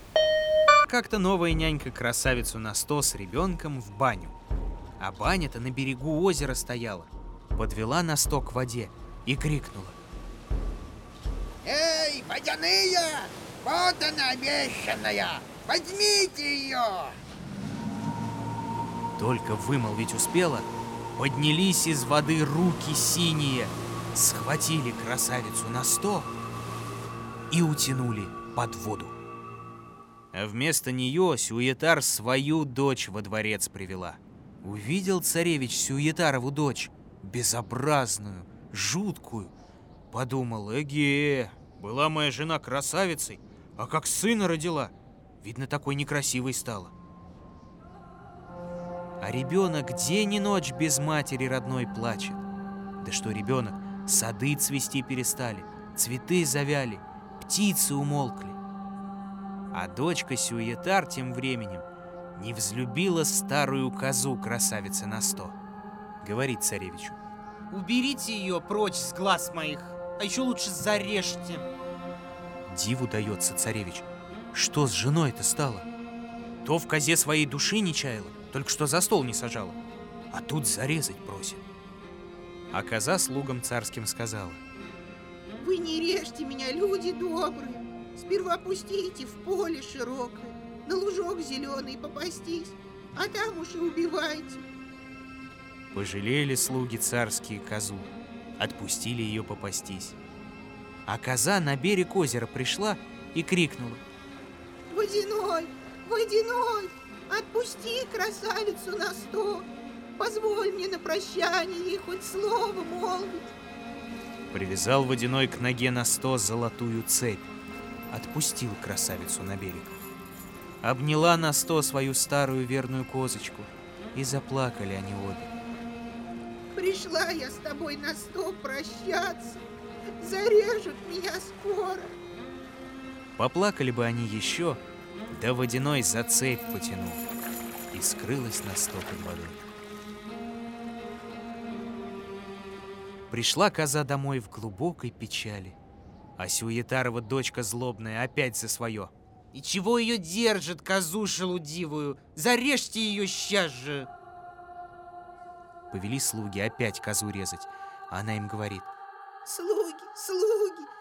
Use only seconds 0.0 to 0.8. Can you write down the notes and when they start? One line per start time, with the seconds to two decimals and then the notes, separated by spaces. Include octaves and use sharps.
0.16 D#5
0.68 D6 F#6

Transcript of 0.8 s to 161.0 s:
как-то новая нянька красавицу на сто с ребенком в баню. А баня-то на берегу озера стояла. Подвела на сто к воде и крикнула. Эй, водяные! Вот она обещанная! Возьмите ее! Только вымолвить успела, Поднялись из воды руки синие, схватили красавицу на сто и утянули под воду. А вместо нее Сюетар свою дочь во дворец привела. Увидел царевич Сюетарову дочь, безобразную, жуткую. Подумал, эге, была моя жена красавицей, а как сына родила, видно, такой некрасивой стала. А ребенок день и ночь без матери родной плачет. Да что ребенок, сады цвести перестали, цветы завяли, птицы умолкли. А дочка Сюетар тем временем не взлюбила старую козу красавицы на сто. Говорит царевичу. Уберите ее прочь с глаз моих, а еще лучше зарежьте. Диву дается царевич. Что с женой-то стало? То в козе своей души не чаяла, только что за стол не сажала. А тут зарезать просит. А коза слугам царским сказала. Вы не режьте меня, люди добрые. Сперва пустите в поле широкое, на лужок зеленый попастись, а там уж и убивайте. Пожалели слуги царские козу, отпустили ее попастись. А коза на берег озера пришла и крикнула. Водяной, водяной, отпусти красавицу на сто. Позволь мне на прощание ей хоть слово молвить. Привязал водяной к ноге на сто золотую цепь. Отпустил красавицу на берег. Обняла на сто свою старую верную козочку. И заплакали они обе. Пришла я с тобой на сто прощаться. Зарежут меня скоро. Поплакали бы они еще, да водяной за цепь потянул. И скрылась на сто под водой. Пришла коза домой в глубокой печали. А Сюетарова дочка злобная опять за свое. И чего ее держит, козу шелудивую? Зарежьте ее сейчас же! Повели слуги опять козу резать. А она им говорит. Слуги, слуги,